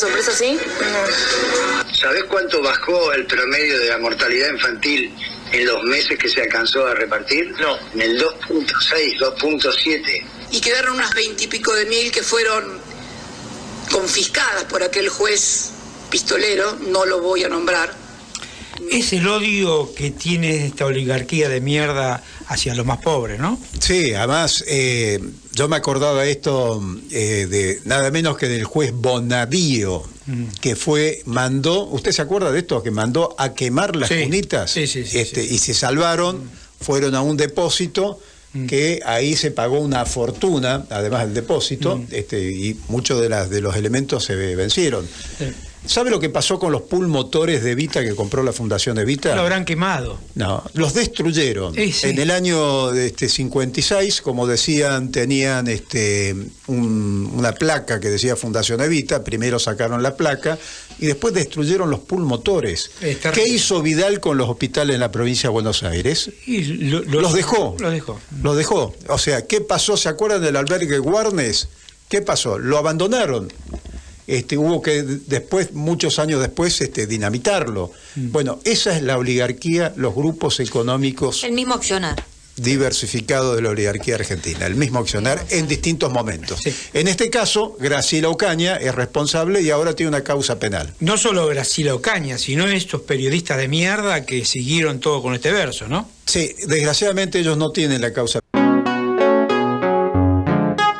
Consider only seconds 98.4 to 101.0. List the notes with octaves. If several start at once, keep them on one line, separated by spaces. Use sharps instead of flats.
B2 G#3 C#4
B2 F#4
A3 C#4
B2 G#4
F#3 C#4
F#2
D3 F3 G#3
G#4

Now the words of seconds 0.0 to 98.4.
sorpresa así? No. ¿Sabés cuánto bajó el promedio de la mortalidad infantil en los meses que se alcanzó a repartir? No. En el 2.6, 2.7. Y quedaron unas 20 y pico de mil que fueron confiscadas por aquel juez pistolero, no lo voy a nombrar. Es el odio que tiene esta oligarquía de mierda hacia los más pobres, ¿no? Sí, además, eh, yo me acordaba esto eh, de nada menos que del juez Bonadío, que fue, mandó, ¿usted se acuerda de esto? Que mandó a quemar las Sí, cunitas sí, sí, sí, este, y se salvaron, fueron a un depósito. que ahí se pagó una fortuna, además del depósito, este, y muchos de, las, de los elementos se vencieron. ¿Sabe lo que pasó con los pulmotores de Evita que compró la Fundación Evita? Lo habrán quemado. No, los destruyeron. Sí, sí. En el año de este 56, como decían, tenían este un- una placa que decía Fundación Evita, primero sacaron la placa y después destruyeron los pulmotores. Es ¿Qué hizo Vidal con los hospitales en la provincia de Buenos Aires? Y lo- lo- los dejó. Los dejó. Los dejó. O sea, ¿qué pasó? ¿Se acuerdan del albergue Guarnes? ¿Qué pasó? Lo abandonaron. Este, hubo que después, muchos años después, este, dinamitarlo. Mm. Bueno, esa es la oligarquía, los grupos económicos El mismo accionar. Diversificado de la oligarquía argentina, el mismo accionar en distintos momentos. En este caso, Graciela Ocaña es responsable y ahora tiene una causa penal. No solo Graciela Ocaña, sino estos periodistas de mierda que siguieron todo con este verso, ¿no? Sí, desgraciadamente ellos no tienen la causa